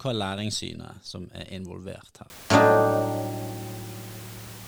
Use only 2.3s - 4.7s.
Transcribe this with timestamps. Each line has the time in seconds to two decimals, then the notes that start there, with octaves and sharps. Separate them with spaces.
2.50 A2 F#3 G3 D4 D#4